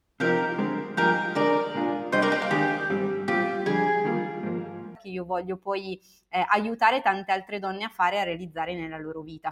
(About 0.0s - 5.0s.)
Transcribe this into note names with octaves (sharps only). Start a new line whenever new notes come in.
C3 F3 C4 D#4 G4 A#4
D3 G#3 C4
G2 F3 A#3 D#4 G4 G#4 A#4
D3 G#3 D4 G#4 A#4 D5
A#2 G#3 D4 F4 G#4
C3 G3 D4 G4 C5 D#5
A#4 D5
G4
F4
D#3 G#3 D4 G4 G#4
G#2 G3 C4
A#2 G3 C4 F4 G4
F2 D3 G3 G#4
D#3 G3 A#3 F4
G#2 F3 A#3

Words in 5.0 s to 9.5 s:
che io voglio poi eh, aiutare tante altre donne a fare e a realizzare nella loro vita.